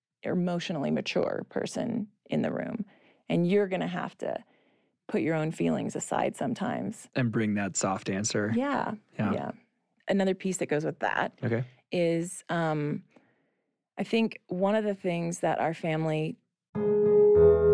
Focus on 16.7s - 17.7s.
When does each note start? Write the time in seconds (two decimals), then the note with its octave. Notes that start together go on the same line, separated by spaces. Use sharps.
16.75 G#3
17.05 G#3
17.35 E2